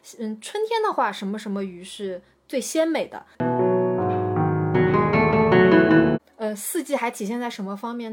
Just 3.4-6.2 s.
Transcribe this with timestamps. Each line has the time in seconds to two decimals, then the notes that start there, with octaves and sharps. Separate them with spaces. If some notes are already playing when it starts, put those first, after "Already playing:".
Already playing: B2 E3
3.59 F#3
3.98 G#2
4.36 D#3
4.74 E1 F#3
4.94 G#3
5.13 E2 A3
5.33 A3
5.52 E1 F#3
5.71 E3
5.91 D#2 E3